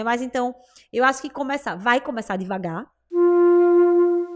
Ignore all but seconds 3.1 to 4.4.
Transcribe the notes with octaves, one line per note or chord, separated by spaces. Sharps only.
F4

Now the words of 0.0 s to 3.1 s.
Mas então, eu acho que começar, vai começar devagar,